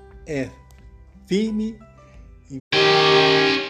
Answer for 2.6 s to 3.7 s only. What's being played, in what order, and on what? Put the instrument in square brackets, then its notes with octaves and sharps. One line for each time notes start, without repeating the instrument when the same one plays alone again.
[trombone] D#3 [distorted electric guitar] C#4 G5 [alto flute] G4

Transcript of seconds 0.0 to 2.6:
é firme e